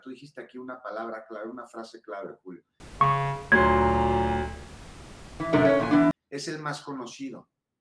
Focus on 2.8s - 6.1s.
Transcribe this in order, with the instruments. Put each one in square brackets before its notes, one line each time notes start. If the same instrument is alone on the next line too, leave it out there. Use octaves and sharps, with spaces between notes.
[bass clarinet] C#3 [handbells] C#6
[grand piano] D2 F#3 C6 [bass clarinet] A#2 [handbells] G#6
[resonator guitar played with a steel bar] E3
F#2 A2 C3 A3 D4 A#4
C#4 C#5
A#2 E3 G#5
E3 B3 D4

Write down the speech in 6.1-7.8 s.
Es el más conocido.